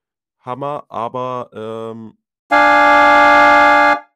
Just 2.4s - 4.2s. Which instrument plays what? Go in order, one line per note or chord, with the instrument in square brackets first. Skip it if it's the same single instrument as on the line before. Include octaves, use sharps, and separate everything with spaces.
[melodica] D4 F5 G#5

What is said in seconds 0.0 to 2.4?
Hammer, aber ähm,